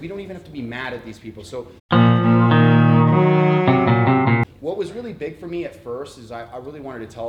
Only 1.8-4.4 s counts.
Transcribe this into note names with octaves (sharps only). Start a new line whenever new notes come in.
A#2 F3
A#2
D#3
F#3
C3
A#2
C3
A#2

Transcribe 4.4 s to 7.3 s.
what was really big for me at first is I, I really wanted to tell